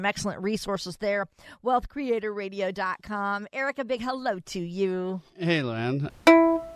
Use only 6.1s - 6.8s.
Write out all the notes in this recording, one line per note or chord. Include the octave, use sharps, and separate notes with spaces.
E4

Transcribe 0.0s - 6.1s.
excellent resources resources there. WealthCreatorRadio.com. Eric, a big hello to you. Hey, Luann.